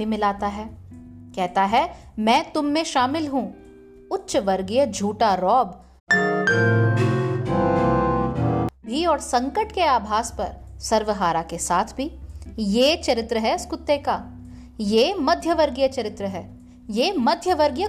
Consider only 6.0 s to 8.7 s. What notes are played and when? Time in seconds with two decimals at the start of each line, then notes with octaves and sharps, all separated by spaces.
6.11 D#3 F#3 G#4 F5 A6
6.47 A2 C3 F3 A#4 G6
6.98 F#4
7.46 G1 E3 F3 C4 E4
7.77 C2 A#3
8.35 E2 A#2 G3 A#3 B3 C#4